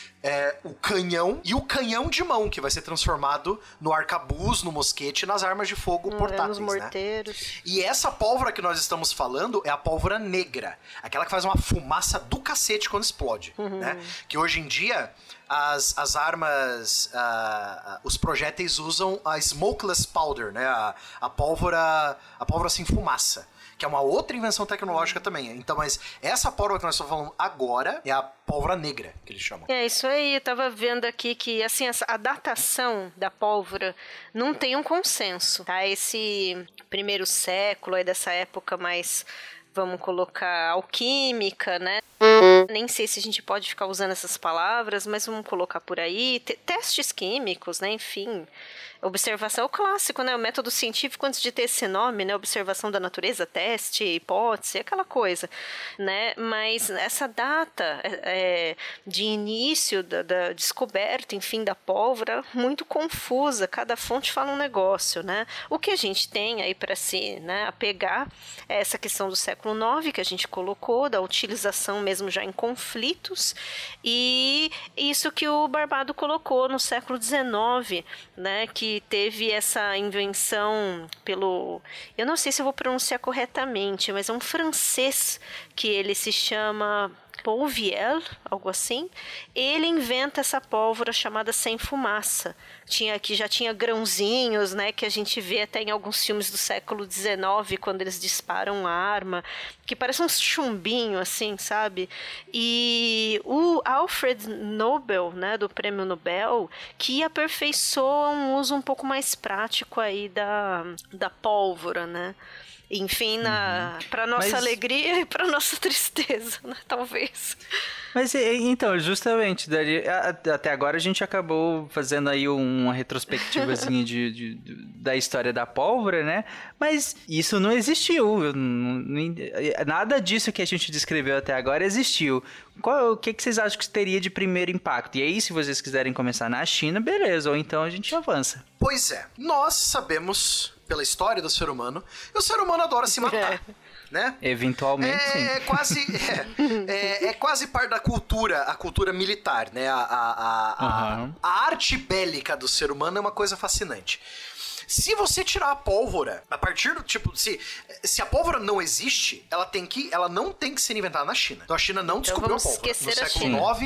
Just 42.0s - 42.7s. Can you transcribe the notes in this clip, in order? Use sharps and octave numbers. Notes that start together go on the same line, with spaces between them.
A3
F#3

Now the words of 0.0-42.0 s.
é, o canhão e o canhão de mão, que vai ser transformado no arcabuz, no mosquete, nas armas de fogo Nos portáteis, né? morteiros. E essa pólvora que nós estamos falando é a pólvora negra. Aquela que faz uma fumaça do cacete quando explode. Né? Que hoje em dia as, as armas, ah, os projéteis usam a smokeless powder, né? A, a pólvora, a pólvora sem fumaça. Que é uma outra invenção tecnológica também. Então, mas essa pólvora que nós estamos falando agora é a pólvora negra, que eles chamam. É isso aí, eu tava vendo aqui que assim a datação da pólvora não tem um consenso, tá? Esse primeiro século aí dessa época mais vamos colocar alquímica, né?